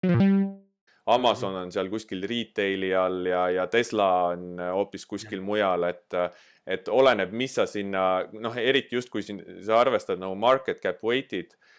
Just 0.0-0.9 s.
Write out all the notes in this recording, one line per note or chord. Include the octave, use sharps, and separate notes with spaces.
F#3
F3
A#2
G3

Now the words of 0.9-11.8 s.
Amazon on seal kuskil retaili all ja, ja Tesla on hoopis kuskil mujal, et, et oleneb, mis sa sinna, noh, eriti just kui siin sa arvestad nagu market cap weighted